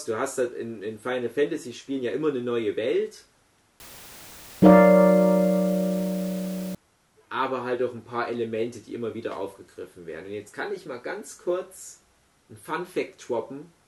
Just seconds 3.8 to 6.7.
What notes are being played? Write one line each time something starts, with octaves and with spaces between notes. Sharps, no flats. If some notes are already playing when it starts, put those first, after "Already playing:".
F#3 D#4 A#4 C#5 D5 F5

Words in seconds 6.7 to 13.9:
aber halt auch ein paar Elemente, die immer wieder aufgegriffen werden. Und jetzt kann ich mal ganz kurz einen Fun Fact droppen,